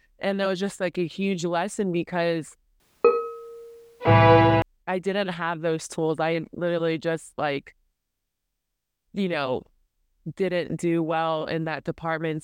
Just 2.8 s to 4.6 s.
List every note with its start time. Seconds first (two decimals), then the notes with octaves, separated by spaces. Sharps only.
3.04 A#4
4.05 C2 A2 E3 B4 E5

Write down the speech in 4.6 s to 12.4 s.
i didn't have those tools. I literally just like you know, didn't do well in that department.